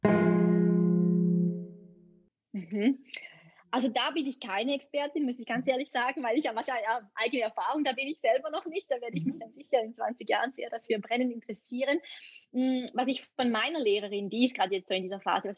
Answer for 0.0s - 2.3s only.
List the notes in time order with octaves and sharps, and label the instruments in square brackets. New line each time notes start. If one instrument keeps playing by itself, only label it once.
[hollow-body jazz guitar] F3 G#3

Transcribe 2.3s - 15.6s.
Mhm. Also da bin ich keine Expertin, muss ich ganz ehrlich sagen, weil ich ja wahrscheinlich ja, eigene Erfahrung, da bin ich selber noch nicht. Da werde ich mich mhm. dann sicher in 20 Jahren sehr dafür brennend interessieren. Mm, was ich von meiner Lehrerin, die ist gerade jetzt so in dieser Phase, was